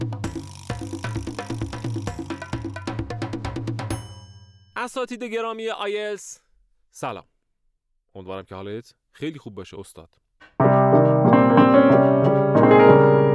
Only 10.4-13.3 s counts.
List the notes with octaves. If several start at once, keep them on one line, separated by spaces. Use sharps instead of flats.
C3 G3
C3 D#3 G3
A#2 G3 A#3
C4
A#3
A#2 G3 C4
C#4
C3 G3
C#3 G3
A#2 G#3 C4 D#4
G#4
A#4
C#3 G3